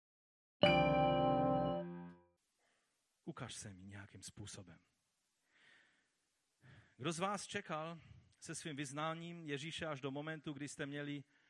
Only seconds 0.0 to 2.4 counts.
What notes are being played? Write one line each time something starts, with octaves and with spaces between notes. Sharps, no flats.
C2 F2 D3 D#3 C4 D5 G5 D7